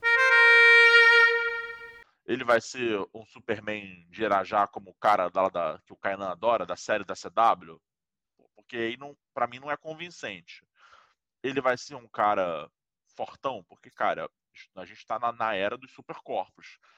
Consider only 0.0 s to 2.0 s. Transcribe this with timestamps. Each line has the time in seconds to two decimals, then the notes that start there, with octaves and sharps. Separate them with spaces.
0.04 A#4
0.17 C5
0.30 A#4